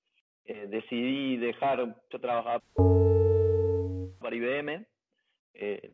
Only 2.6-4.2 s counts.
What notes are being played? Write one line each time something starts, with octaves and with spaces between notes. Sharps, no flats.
F#2 A4